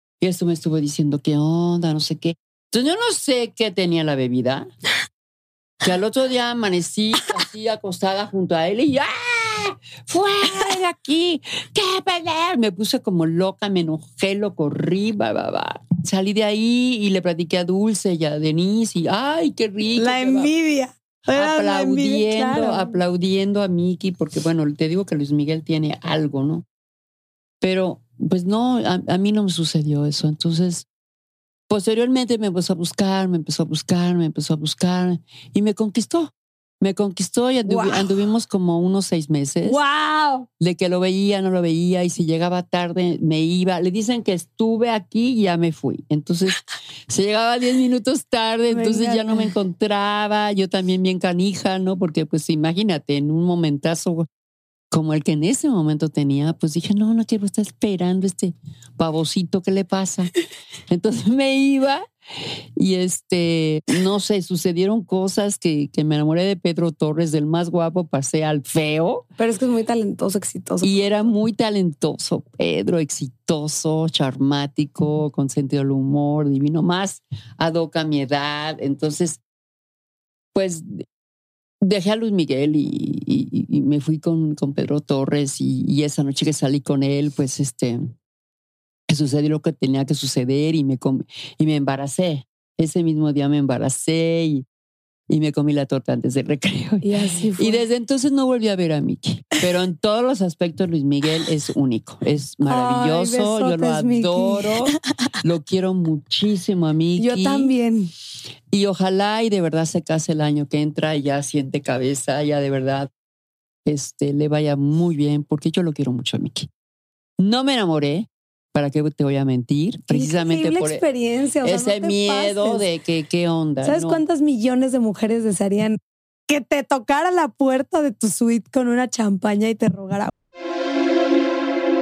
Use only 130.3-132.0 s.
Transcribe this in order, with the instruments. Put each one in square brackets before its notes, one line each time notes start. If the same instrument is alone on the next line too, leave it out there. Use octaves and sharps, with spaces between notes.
[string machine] C#4 E4 F4 C5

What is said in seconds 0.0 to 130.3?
y esto me estuvo diciendo qué onda, no sé qué. Entonces, yo no sé qué tenía la bebida. Que al otro día amanecí así acostada junto a él y ¡ah! ¡Fuera de aquí! ¡Qué pelear! Me puse como loca, me enojé, lo corrí, va, va, va. Salí de ahí y le platiqué a Dulce y a Denise y ¡ay, qué rico! La envidia. Era la envidia, aplaudiendo, claro. aplaudiendo a Miki, porque bueno, te digo que Luis Miguel tiene algo, ¿no? Pero pues no, a, a mí no me sucedió eso. Entonces, posteriormente me empezó a buscar, me empezó a buscar, me empezó a buscar y me conquistó. Me conquistó y anduvi- Wow. anduvimos como unos seis meses ¡Wow! de que lo veía, no lo veía, y si llegaba tarde me iba. Le dicen que estuve aquí y ya me fui. Entonces, se llegaba 10 minutos tarde, entonces ya no me encontraba. Yo también bien canija, ¿no? Porque, pues, imagínate, en un momentazo como el que en ese momento tenía, pues dije, no, no quiero estar esperando este pavocito, ¿qué le pasa? Entonces me iba y este, no sé, sucedieron cosas que, que me enamoré de Pedro Torres, del más guapo, pasé al feo. Pero es que es muy talentoso, exitoso. Y era muy talentoso, Pedro, exitoso, charmático, con sentido del humor, divino, más ad hoc a mi edad. Entonces, pues dejé a Luis Miguel y, me fui con, con Pedro Torres y, esa noche que salí con él, pues este, sucedió lo que tenía que suceder y me, y me embaracé. Ese mismo día me embaracé y, y me comí la torta antes del recreo. Y así fue. Y desde entonces no volví a ver a Miki. Pero en todos los aspectos Luis Miguel es único, es maravilloso, yo lo adoro, lo quiero muchísimo a Miki. Yo también. Y ojalá y de verdad se case el año que entra y ya siente cabeza, ya de verdad este, le vaya muy bien, porque yo lo quiero mucho a Miki. No me enamoré, ¿para qué te voy a mentir? Precisamente por e-, experiencia. o sea, ese no miedo pases. de que qué onda. ¿Sabes no? cuántas millones de mujeres desearían que te tocara la puerta de tu suite con una champaña y te rogara?